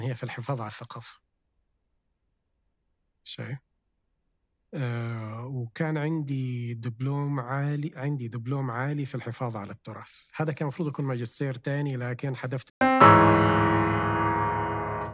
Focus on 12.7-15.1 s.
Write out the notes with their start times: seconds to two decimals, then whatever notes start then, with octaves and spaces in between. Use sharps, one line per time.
12.81 C4
13.00 D1 G#2 E3 C#5 E6